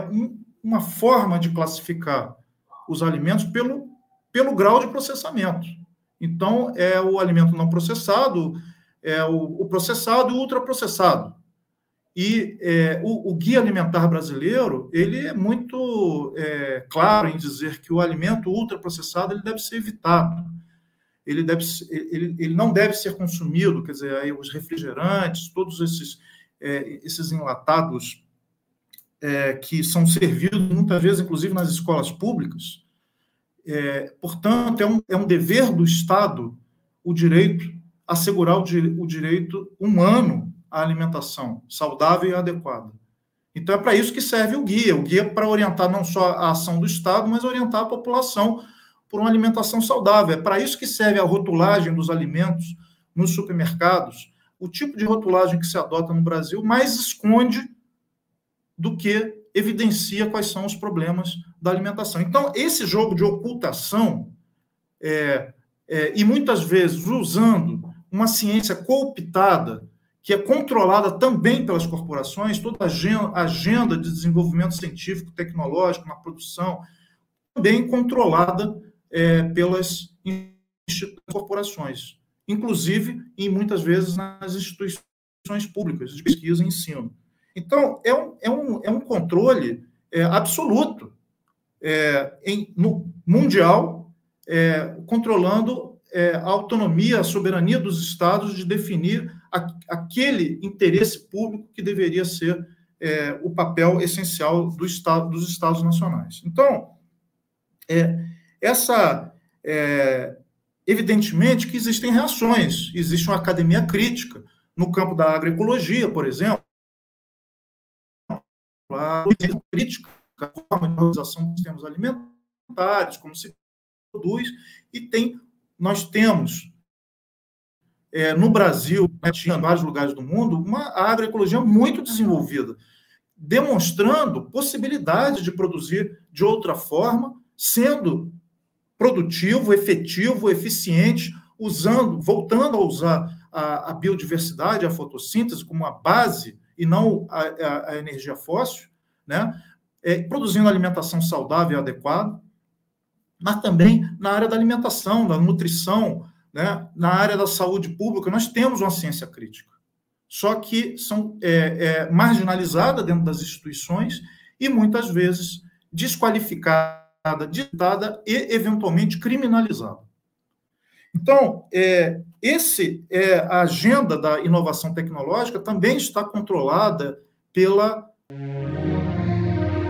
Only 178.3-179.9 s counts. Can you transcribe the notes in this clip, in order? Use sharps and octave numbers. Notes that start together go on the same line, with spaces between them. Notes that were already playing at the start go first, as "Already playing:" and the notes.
Already playing: C#3
F2 D#3 F#3 D#4
A2 F3 F4
F#2 F3 D#4